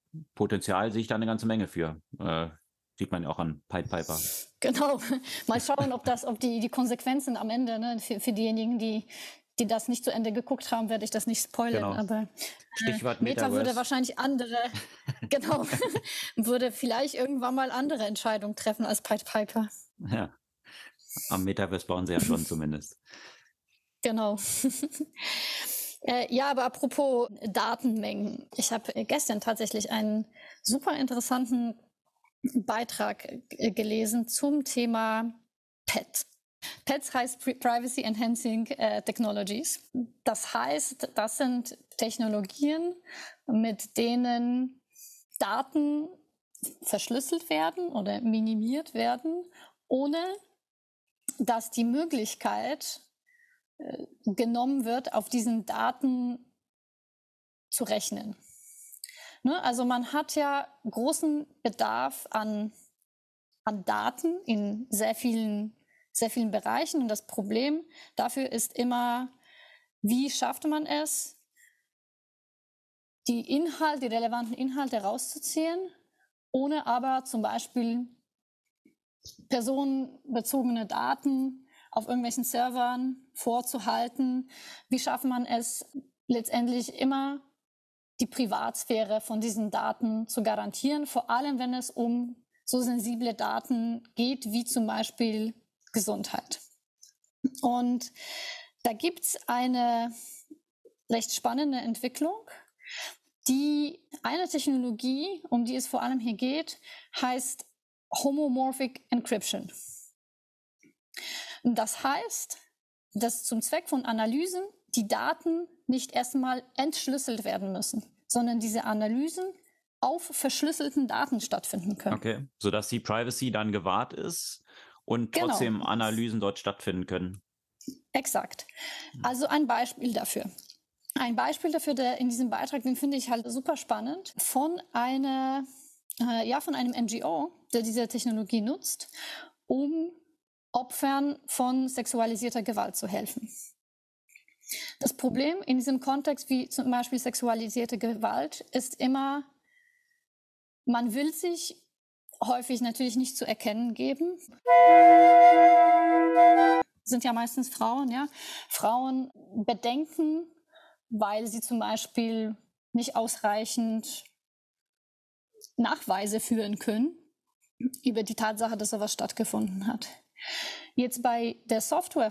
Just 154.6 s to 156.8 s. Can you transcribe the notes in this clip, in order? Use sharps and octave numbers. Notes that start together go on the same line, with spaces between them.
B4 F5
E4
B4
B4
E4
E4
E4
B4
E4 F5
B4 G5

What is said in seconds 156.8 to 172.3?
sind ja meistens Frauen, ja. Frauen bedenken, weil sie zum Beispiel nicht ausreichend Nachweise führen können über die Tatsache, dass sowas stattgefunden hat. Jetzt bei der Software